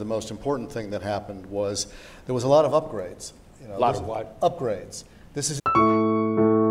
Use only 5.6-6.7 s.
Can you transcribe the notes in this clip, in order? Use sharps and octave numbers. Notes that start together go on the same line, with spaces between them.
E6
A2 A3 C#6
A2 A3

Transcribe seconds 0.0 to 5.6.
most important thing that happened was there was a lot of upgrades. You know, a lot of what? Upgrades. This is